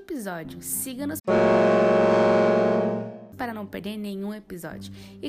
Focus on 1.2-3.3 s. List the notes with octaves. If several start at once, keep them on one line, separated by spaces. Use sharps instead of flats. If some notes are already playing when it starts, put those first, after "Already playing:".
A#2 F#3 G#3 A3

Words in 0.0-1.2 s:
episódio. Siga-nos